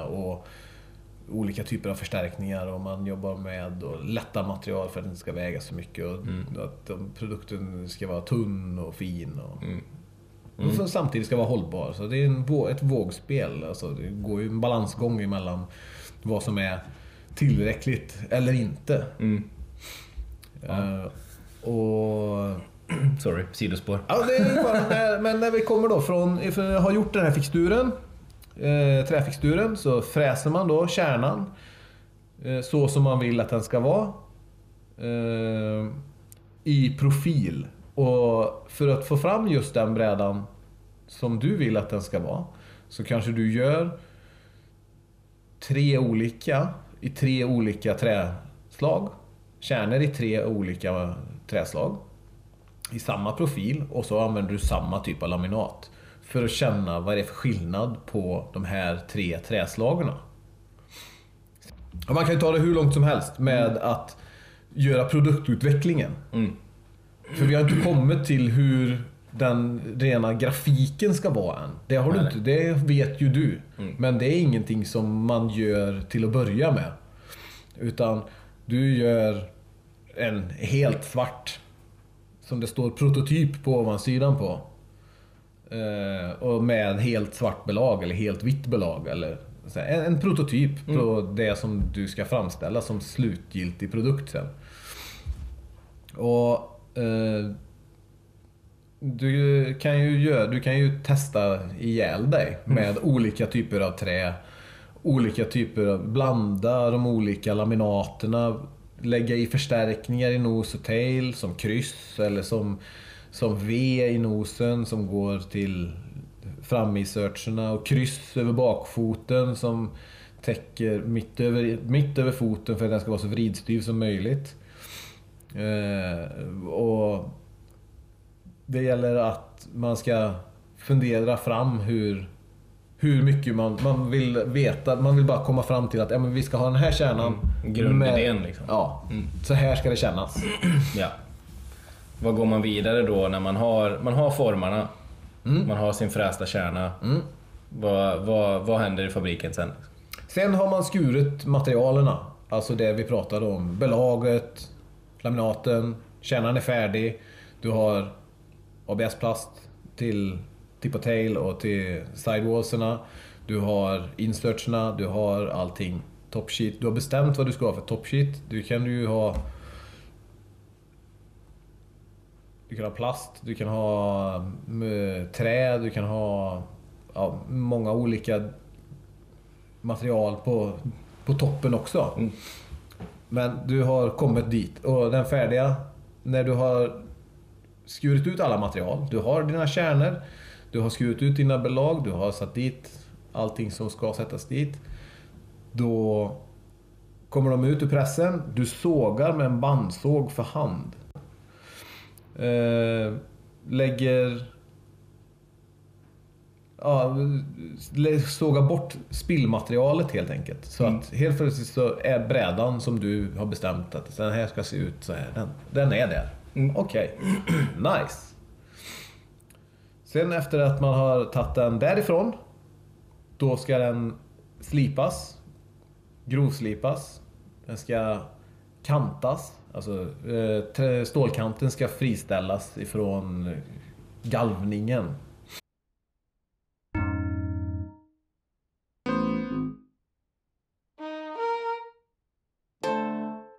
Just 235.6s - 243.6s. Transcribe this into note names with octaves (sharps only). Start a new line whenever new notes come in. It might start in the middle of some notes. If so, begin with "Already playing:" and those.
F2 G#2 C#4 D#4
A1 B3 C5
G#1
D#4
A#4
D3 A3 A4 C5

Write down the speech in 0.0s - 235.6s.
och olika typer av förstärkningar och man jobbar med och lätta material för att det inte ska väga så mycket och Mm. att produkten ska vara tunn och fin. Och, Mm. och så samtidigt ska vara hållbar. Så det är en, ett vågspel. Alltså det går ju en balansgång emellan vad som är tillräckligt eller inte. Mm. Eh, och Sorry, sidospår. Ja, det är bara men när vi kommer då från... Har gjort den här fixturen. Eh, träfixturen. Så fräser man då kärnan. Eh, så som man vill att den ska vara. Eh, I profil. Och för att få fram just den brädan som du vill att den ska vara. Så kanske du gör tre olika i tre olika träslag. Kärnor i tre olika träslag i samma profil och så använder du samma typ av laminat. För att känna vad det är för skillnad på de här tre träslagen. Man kan ju ta det hur långt som helst med att göra produktutvecklingen. Mm. För vi har inte kommit till hur den rena grafiken ska vara än. Det, har du inte, det vet ju du. Mm. Men det är ingenting som man gör till att börja med. Utan du gör en helt svart som det står prototyp på ovansidan på. Eh, och med helt svart belag eller helt vitt belag. Eller, en, en prototyp på det som du ska framställa som slutgiltig produkt sen. Och eh, du kan ju göra, du kan ju testa ihjäl dig med olika typer av trä. Olika typer av, blanda de olika laminaterna. Lägga i förstärkningar i nos och tail som kryss eller som, som V i nosen som går till framinserterna och kryss över bakfoten som täcker mitt över, mitt över foten för att den ska vara så vridstyv som möjligt. Eh, och det gäller att man ska fundera fram hur, hur mycket man, man vill veta. Man vill bara komma fram till att ja, men vi ska ha den här kärnan. Mm, grundidén liksom. Ja, Mm. så här ska det kännas. Ja. Vad går man vidare då när man har, man har formarna? Mm. Man har sin frästa kärna. Mm. Vad, vad, vad händer i fabriken sen? Sen har man skurit materialerna. Alltså det vi pratade om. Belaget, laminaten, Kärnan är färdig. Du har ABS-plast till tip och tail och till sidewallserna. Du har insertserna, du har allting. Top sheet. Du har bestämt vad du ska ha för top sheet. Du kan ju ha... Du kan ha plast, du kan ha mm, trä, du kan ha ja, många olika material på, på toppen också. Men du har kommit dit och den färdiga, när du har skurit ut alla material. Du har dina kärnor, du har skurit ut dina belag, du har satt dit allting som ska sättas dit. Då kommer de ut ur pressen. Du sågar med en bandsåg för hand. Eh, lägger... Ja, sågar bort spillmaterialet helt enkelt. Så att helt plötsligt så är brädan som du har bestämt att den här ska se ut så här. Den, den är där. Okej. nice. Sen efter att man har tagit den därifrån. Då ska den slipas. Grovslipas. Den ska kantas. Alltså eh, stålkanten ska friställas ifrån galvningen.